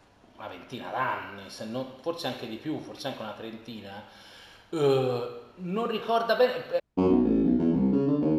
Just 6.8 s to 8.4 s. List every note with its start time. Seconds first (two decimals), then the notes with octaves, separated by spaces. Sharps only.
6.97 F#2
7.09 B1
7.25 A1
7.44 B1
7.59 E2
7.73 C2
7.92 C#3
8.08 D3
8.22 D#2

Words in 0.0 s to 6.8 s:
una ventina d'anni, non, forse anche di più, forse anche una trentina, eh, non ricorda bene,